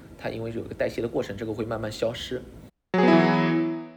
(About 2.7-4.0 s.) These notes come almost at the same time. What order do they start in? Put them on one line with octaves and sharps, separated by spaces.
F#3 G#4 B3 E4 E3